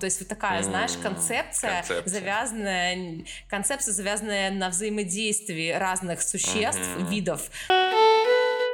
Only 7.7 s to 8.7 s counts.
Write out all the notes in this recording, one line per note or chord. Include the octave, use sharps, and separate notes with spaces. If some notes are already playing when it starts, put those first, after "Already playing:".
Already playing: F#4
A4
B4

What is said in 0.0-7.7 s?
То есть вот такая, знаешь, концепция, концепция. завязанная, концепция, завязанная на взаимодействии разных существ, видов,